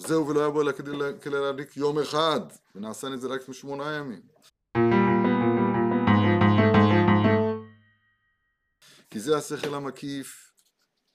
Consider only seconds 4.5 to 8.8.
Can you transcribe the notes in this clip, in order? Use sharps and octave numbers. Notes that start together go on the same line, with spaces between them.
A#2
G3
A#2
B3
A#2
G3
A#2
B3
G#2
F3
G#2
A3
G#2
F3
G#2
A3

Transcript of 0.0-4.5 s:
זהו ולא בו אלא כדי להדליק יום אחד, ונעשה את זה רק שמונה ימים.